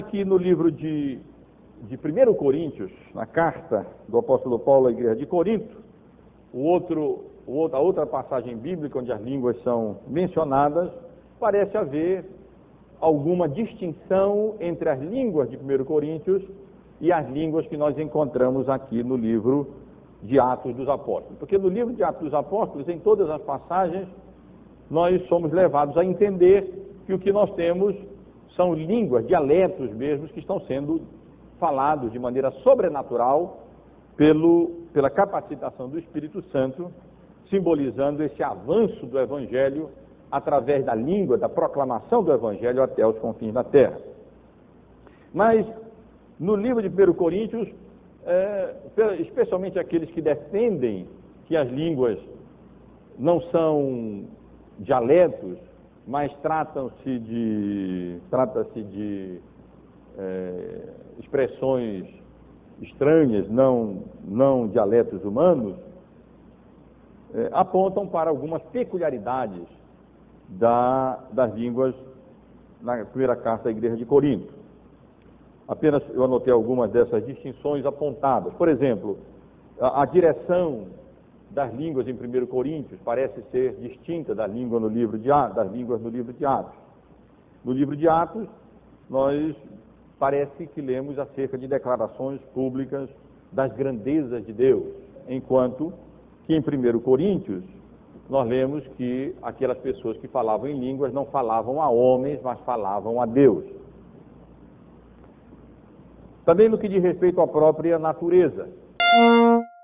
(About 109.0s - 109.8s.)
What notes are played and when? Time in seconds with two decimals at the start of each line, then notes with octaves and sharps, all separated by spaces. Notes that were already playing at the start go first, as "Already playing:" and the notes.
Already playing: F5
109.15 A#3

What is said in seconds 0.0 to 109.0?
que no livro de, de 1 Coríntios, na carta do apóstolo Paulo à igreja de Corinto, o outro, a outra passagem bíblica onde as línguas são mencionadas, parece haver alguma distinção entre as línguas de 1 Coríntios e as línguas que nós encontramos aqui no livro de Atos dos Apóstolos. Porque no livro de Atos dos Apóstolos, em todas as passagens, nós somos levados a entender que o que nós temos são línguas, dialetos mesmos, que estão sendo falados de maneira sobrenatural pelo, pela capacitação do Espírito Santo, simbolizando esse avanço do Evangelho através da língua, da proclamação do Evangelho até os confins da terra. Mas, no livro de 1 Coríntios, é, especialmente aqueles que defendem que as línguas não são dialetos, mas tratam-se de, trata-se de é, expressões estranhas, não, não dialetos humanos, é, apontam para algumas peculiaridades da, das línguas na primeira carta da igreja de Corinto. Apenas eu anotei algumas dessas distinções apontadas. Por exemplo, a, a direção das línguas em 1 Coríntios parece ser distinta da língua no livro de, das línguas no livro de Atos. No livro de Atos, nós parece que lemos acerca de declarações públicas das grandezas de Deus, enquanto que em 1 Coríntios nós lemos que aquelas pessoas que falavam em línguas não falavam a homens, mas falavam a Deus. Também no que diz respeito à própria natureza,